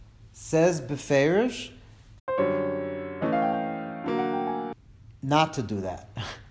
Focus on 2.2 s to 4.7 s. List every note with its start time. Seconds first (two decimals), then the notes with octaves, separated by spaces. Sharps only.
2.28 C5
2.38 F#2 D3 G3 C#5
3.21 E3 A3 C#4 D#5
3.33 F5
3.42 G5
3.53 G5
4.04 D3 F#3 A#3
4.18 F#5
4.33 G5
4.47 G#5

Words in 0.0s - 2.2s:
says beferish